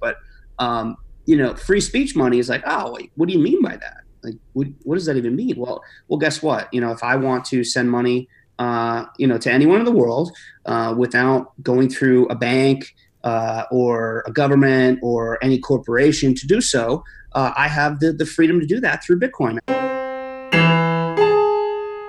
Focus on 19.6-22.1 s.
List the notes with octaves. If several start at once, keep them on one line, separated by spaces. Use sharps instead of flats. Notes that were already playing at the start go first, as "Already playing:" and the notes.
C4
E3 C7 E7 F7
G#4 A5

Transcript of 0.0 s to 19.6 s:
but um, you know, free speech money is like, oh, what do you mean by that? Like, what, what does that even mean? Well, well, guess what? You know, if I want to send money, uh, you know, to anyone in the world uh, without going through a bank uh, or a government or any corporation to do so, uh, I have the, the freedom to do that through Bitcoin.